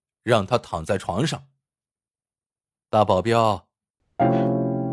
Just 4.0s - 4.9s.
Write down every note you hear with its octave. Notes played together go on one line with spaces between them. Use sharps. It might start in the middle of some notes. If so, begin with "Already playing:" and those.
C3 F3 A3 C#4 E4 F5 G5